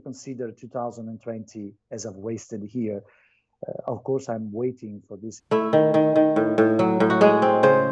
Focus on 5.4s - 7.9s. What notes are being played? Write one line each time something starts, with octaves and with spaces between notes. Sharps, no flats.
A3 E4
D#3
D#3
D#3
A2
A2
F#3
A2
F#4
G#3 G#4
C4
C#3 C5